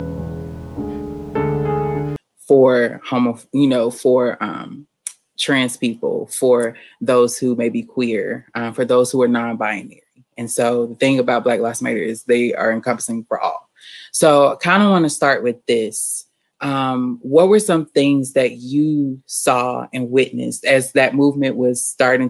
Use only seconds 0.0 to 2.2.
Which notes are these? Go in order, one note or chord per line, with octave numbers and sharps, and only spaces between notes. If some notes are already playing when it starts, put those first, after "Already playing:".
Already playing: E1 E2 C#3 B4
E1 E2 C#3
D2 D3 G#3
D2 D3 G#3 A4
G#4
D3